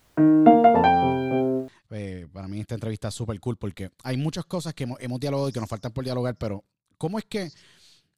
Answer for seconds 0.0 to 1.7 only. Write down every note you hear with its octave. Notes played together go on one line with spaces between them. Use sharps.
D#3
A#3 F5
F5
F2 A5
G5
C3
C3